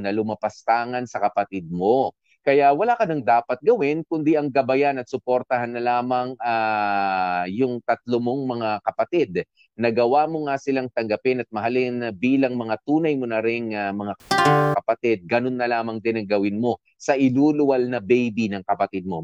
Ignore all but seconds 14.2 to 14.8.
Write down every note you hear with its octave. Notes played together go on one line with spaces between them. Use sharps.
G4
F4
D3